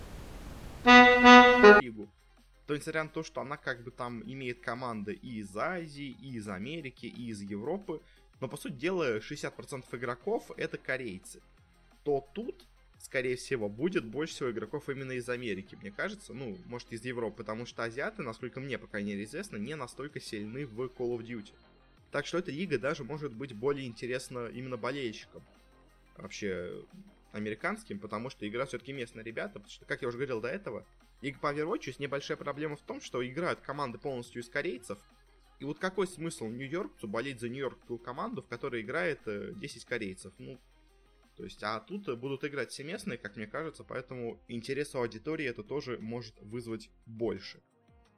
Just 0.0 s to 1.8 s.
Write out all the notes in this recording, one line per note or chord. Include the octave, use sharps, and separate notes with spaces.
B3
B3
G#3